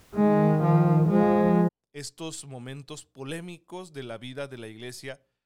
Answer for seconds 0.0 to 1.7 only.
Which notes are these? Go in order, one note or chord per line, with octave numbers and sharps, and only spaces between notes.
D#3 G#3
F3
F3 G#3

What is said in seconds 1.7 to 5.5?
estos momentos polémicos de la vida de la Iglesia